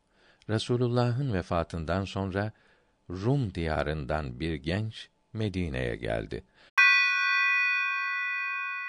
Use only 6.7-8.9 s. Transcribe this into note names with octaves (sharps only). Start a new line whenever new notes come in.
C#6 F#6 G6 B6 D#7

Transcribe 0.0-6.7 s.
Resulullah'ın vefatından sonra Rum diyarından bir genç Medine'ye geldi